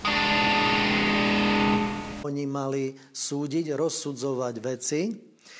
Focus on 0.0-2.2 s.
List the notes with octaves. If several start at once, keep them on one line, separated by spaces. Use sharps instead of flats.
G#3 D4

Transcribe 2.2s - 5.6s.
oni mali súdiť, rozsudzovať veci.